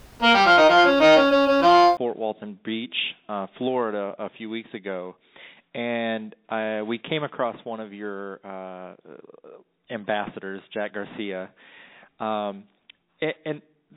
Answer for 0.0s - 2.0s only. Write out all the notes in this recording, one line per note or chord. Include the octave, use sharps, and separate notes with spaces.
A#3 A#4
G3 G4
F3 F4
D#3 D#4
F3 F4
C#4
D#3 D#4
C#4
C#4
C#4
F3 F4